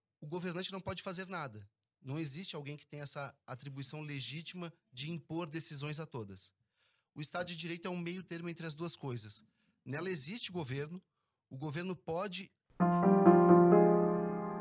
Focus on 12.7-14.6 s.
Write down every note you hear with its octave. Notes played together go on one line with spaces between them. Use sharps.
F3 F4
G3 G4
F3 F4
F3 F4
G#3 G#4